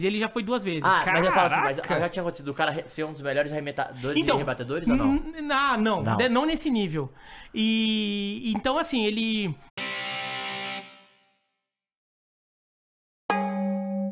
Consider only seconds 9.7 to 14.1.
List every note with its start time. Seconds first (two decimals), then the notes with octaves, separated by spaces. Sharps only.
9.78 G3 C4
13.30 G3 G#4 C#5